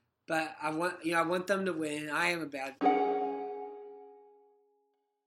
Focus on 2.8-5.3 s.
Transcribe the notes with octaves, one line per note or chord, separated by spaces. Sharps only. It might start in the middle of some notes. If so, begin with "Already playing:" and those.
C#4 D#4 G#4 A#4 F#5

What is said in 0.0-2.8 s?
but I want you know I want them to win. I am a bad.